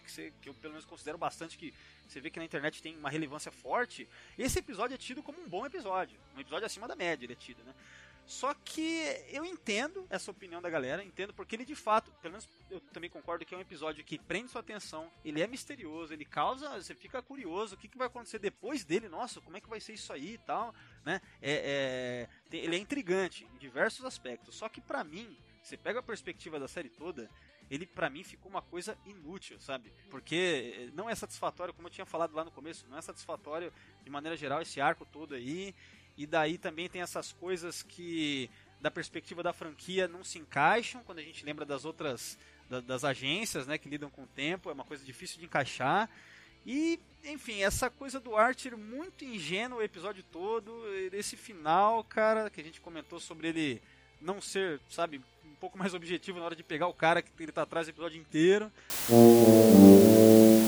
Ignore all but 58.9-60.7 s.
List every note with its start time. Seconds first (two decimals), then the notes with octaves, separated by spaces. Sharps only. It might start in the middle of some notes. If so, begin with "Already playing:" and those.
59.11 A#2
59.40 A2
59.69 G2
59.98 A2